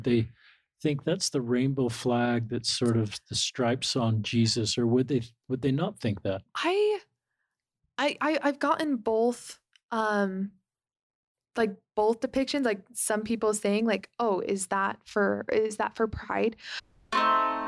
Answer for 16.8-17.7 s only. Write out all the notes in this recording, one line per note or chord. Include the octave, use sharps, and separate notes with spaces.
A3 C4 D#4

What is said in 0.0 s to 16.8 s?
they think that's the rainbow flag that's sort of the stripes on Jesus, or would they would they not think that? I, I, I I've gotten both, um, like both depictions. Like some people saying like, "Oh, is that for is that for pride?"